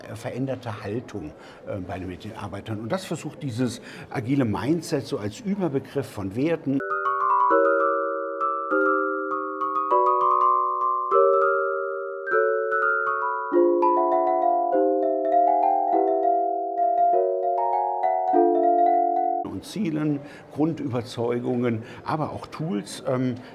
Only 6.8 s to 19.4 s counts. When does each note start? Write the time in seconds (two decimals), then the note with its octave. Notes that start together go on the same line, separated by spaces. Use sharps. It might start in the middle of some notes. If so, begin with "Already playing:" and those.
Already playing: G4 B4 D5 E6 F#6
6.90 D#6 F6
7.05 C#6 D#6
7.20 C6 D6
7.30 B5 C#6
7.40 B5 C#6
7.50 E4 G4 A#4 C#5 E6 F#6
7.65 D#6 F6
7.80 D6 E6
8.41 D6 E6
8.71 D#4 G4 C5 D#6 F6
8.81 F6
8.86 D6 E6
9.31 C#6 D#6
9.61 C#6 D#6
9.75 C#6 D#6
9.91 F#4 B4 D5 B5 C#6
10.06 C#6 D#6
10.21 C6 D6
10.31 C#6 D#6
10.41 C6 D6
10.81 C6 D6
11.11 G4 A#4 C#5 D6 E6
11.33 E6
11.42 D#6 F6
12.27 G6
12.31 F#4 A4 C#5 E6 F#6
12.71 E6 F#6
12.82 D#6 F6
13.07 C#6 D#6
13.22 B5 C#6
13.52 D4 F4 G#4 C5
13.82 A5 B5
13.97 E5 F#5
14.12 E5 F#5
14.27 E5 F#5
14.42 F5
14.72 D#4 G4 C5
15.03 E5
15.25 E5
15.32 F5
15.47 F#5 G#5
15.63 G5 A5
15.88 F5
15.93 E4 G4 B4 E5 F#5
16.08 E5
16.23 F5
16.78 F5
16.83 E5
16.98 F5
17.13 F#4 A#4 C#5 E5
17.43 F5
17.58 G#5 A#5
17.73 F#5 G#5
18.03 E5 F#5
18.28 F#5
18.33 D4 F4 A4 F5
18.55 E5
18.63 F5
18.78 F5
18.86 F#5
18.94 F5
19.16 F#5
19.23 F5